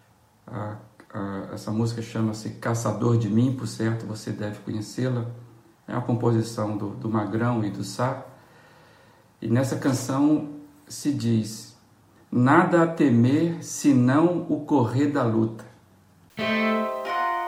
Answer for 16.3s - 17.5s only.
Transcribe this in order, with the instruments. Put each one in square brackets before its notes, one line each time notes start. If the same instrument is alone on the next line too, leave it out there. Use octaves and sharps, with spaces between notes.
[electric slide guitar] A3 [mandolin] D#4 G4 C5 E5
[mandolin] F4 A#4 D#5 F#5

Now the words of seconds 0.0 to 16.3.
A, a, essa música chama-se Caçador de Mim, por certo você deve conhecê-la. É uma composição do, do Magrão e do Sá. E nessa canção se diz: Nada a temer senão o correr da luta